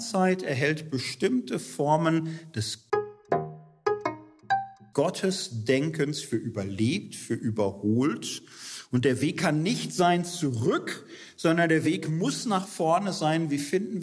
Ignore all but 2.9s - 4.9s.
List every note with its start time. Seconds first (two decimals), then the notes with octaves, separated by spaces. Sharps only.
2.93 G#4
3.32 D#2
3.87 G#4
4.06 D#4
4.50 G5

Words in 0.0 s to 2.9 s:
Zeit. Er hält bestimmte Formen des